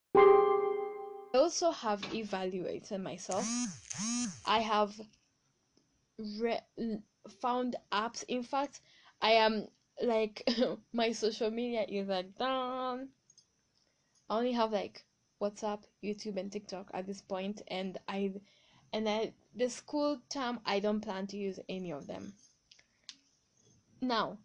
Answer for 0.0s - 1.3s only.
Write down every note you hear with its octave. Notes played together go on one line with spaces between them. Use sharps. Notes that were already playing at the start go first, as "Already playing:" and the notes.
G4 G#4 C6